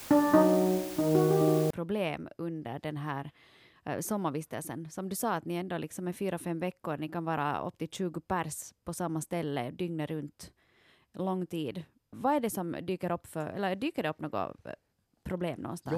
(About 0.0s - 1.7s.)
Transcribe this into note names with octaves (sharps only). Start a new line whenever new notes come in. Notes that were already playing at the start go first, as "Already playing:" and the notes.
D4
F#3 D#4
D#3 D#4
F#4
G4
D#4
F#4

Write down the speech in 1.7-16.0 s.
problem under den här eh, sommarvistelsen? Som du sa, att ni ändå liksom är fyra, fem veckor, ni kan vara upp till 20 pers på samma ställe dygnet runt, lång tid. Vad är det som dyker upp för, eller dyker det upp något eh, problem någonstans?